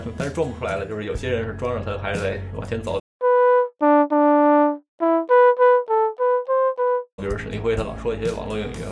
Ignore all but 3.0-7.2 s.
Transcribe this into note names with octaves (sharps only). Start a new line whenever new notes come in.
B4
D4
D4
E4
B4
B4
A4
B4
C5
B4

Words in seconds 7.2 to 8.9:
比如沈立辉，他老说一些网络用语，